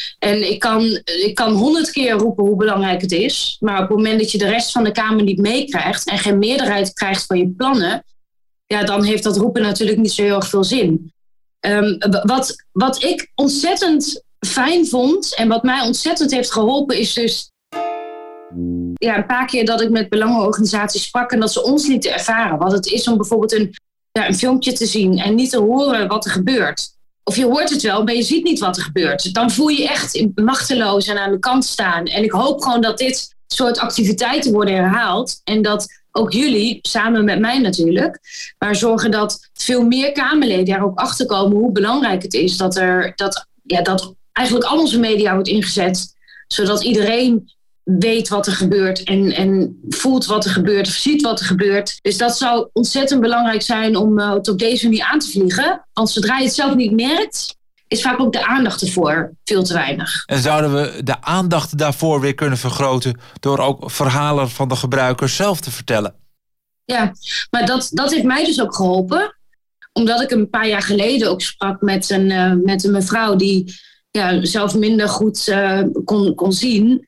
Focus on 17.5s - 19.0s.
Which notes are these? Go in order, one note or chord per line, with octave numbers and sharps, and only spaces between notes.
D#4 F4 A4
F2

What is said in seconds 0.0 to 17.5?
En ik kan, ik kan honderd keer roepen hoe belangrijk het is. Maar op het moment dat je de rest van de Kamer niet meekrijgt en geen meerderheid krijgt van je plannen, ja, dan heeft dat roepen natuurlijk niet zo heel erg veel zin. Um, wat, wat ik ontzettend fijn vond en wat mij ontzettend heeft geholpen, is dus